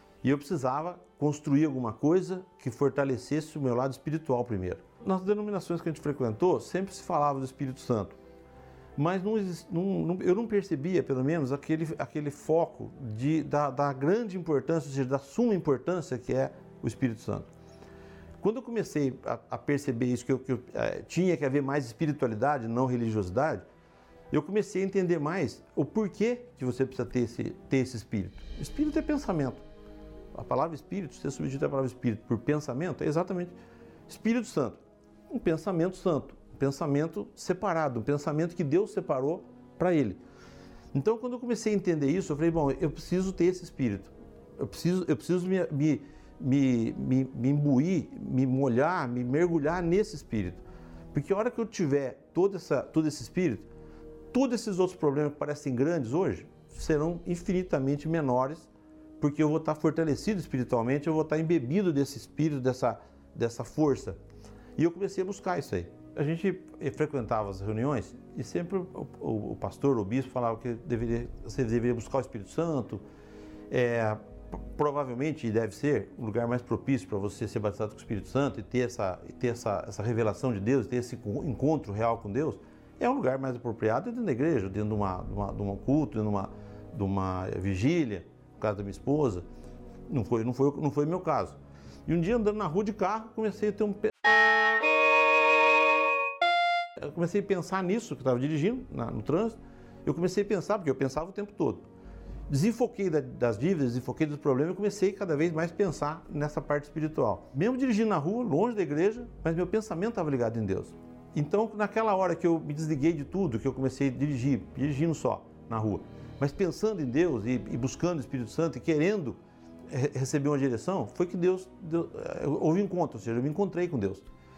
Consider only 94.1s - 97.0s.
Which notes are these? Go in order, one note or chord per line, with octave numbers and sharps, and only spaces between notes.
A3 G#5 A#6
D#4 A#4 C#5 D#7
F5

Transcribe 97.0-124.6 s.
comecei a pensar nisso, que estava dirigindo na, no trânsito, eu comecei a pensar, porque eu pensava o tempo todo. desenfoquei das dívidas, desenfoquei dos problemas e comecei cada vez mais a pensar nessa parte espiritual. Mesmo dirigindo na rua, longe da igreja, mas meu pensamento estava ligado em Deus. Então, naquela hora que eu me desliguei de tudo, que eu comecei a dirigir, dirigindo só na rua, mas pensando em Deus e, e buscando o Espírito Santo e querendo receber uma direção, foi que Deus, Deus houve um encontro, ou seja, eu me encontrei com Deus.